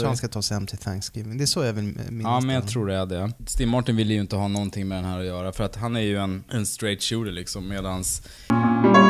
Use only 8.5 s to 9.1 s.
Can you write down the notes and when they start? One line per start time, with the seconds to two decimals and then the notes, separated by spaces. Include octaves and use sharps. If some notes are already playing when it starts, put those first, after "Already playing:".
Already playing: A#2 C#4
8.63 A#2
8.84 G3
8.94 C#5